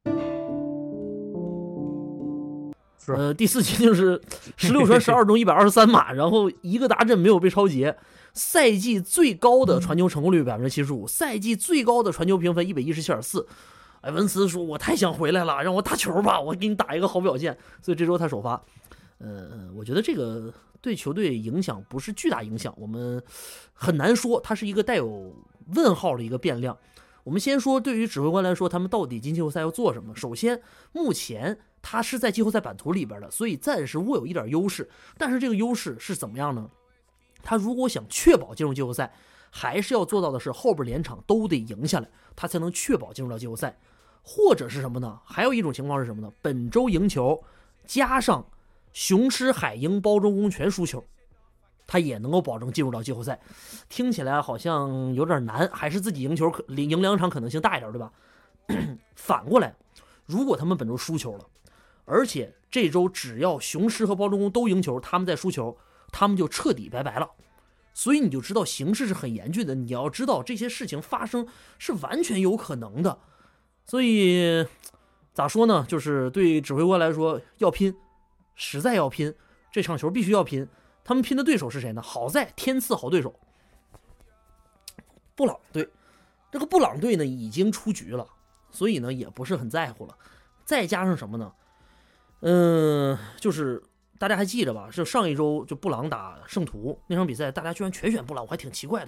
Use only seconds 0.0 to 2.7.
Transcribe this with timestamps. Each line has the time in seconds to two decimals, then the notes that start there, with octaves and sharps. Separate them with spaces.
0.05 D3 D4 E4
0.48 D3
0.92 G#3
1.34 F3
1.76 D3
2.20 D3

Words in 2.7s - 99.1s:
呃，第四节就是十六传十二中一百二十三码，然后一个达阵没有被超截，赛季最高的传球成功率百分之七十五，赛季最高的传球评分一百一十七点四。哎，文斯说：“我太想回来了，让我打球吧，我给你打一个好表现。”所以这周他首发。呃，我觉得这个对球队影响不是巨大影响，我们很难说它是一个带有问号的一个变量。我们先说，对于指挥官来说，他们到底进季后赛要做什么？首先，目前他是在季后赛版图里边的，所以暂时握有一点优势。但是这个优势是怎么样呢？他如果想确保进入季后赛，还是要做到的是后边连场都得赢下来，他才能确保进入到季后赛。或者是什么呢？还有一种情况是什么呢？本周赢球加上雄狮、海鹰、包装工全输球，他也能够保证进入到季后赛。听起来好像有点难，还是自己赢球可赢两场可能性大一点，对吧？反过来，如果他们本周输球了，而且这周只要雄狮和包装工都赢球，他们再输球，他们就彻底拜拜了。所以你就知道形势是很严峻的。你要知道这些事情发生是完全有可能的。所以咋说呢？就是对指挥官来说要拼，实在要拼，这场球必须要拼。他们拼的对手是谁呢？好在天赐好对手，布朗队。这个布朗队呢已经出局了，所以呢也不是很在乎了。再加上什么呢？嗯，就是大家还记着吧？是上一周就布朗打圣徒那场比赛，大家居然全选布朗，我还挺奇怪的。